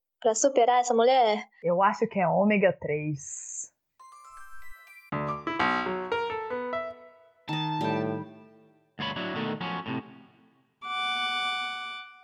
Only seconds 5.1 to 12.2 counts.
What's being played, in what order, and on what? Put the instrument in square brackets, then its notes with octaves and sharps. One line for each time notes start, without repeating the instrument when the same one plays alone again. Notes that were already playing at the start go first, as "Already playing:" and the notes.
[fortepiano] D2
D6
E4
B1
F#3
A#4
A4
B3
E5
[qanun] D#3 D#5 [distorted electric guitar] A5
[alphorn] A2 [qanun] G3 G5
[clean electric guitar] D2 G2 F4 C#5 B5
F#3 D4 E4
B2 D3 D#3 A3
F3 F#3 C#4
A2 C3
[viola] F#5 D6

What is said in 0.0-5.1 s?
Pra superar essa mulher? Eu acho que é ômega 3.